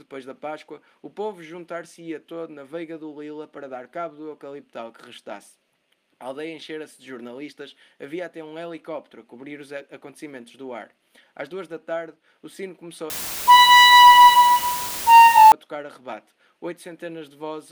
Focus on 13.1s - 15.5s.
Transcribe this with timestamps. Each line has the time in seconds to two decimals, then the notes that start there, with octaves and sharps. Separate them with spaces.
13.48 B5
15.07 A#5
15.35 A5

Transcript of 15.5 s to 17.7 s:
a tocar a rebate. Oito centenas de vozes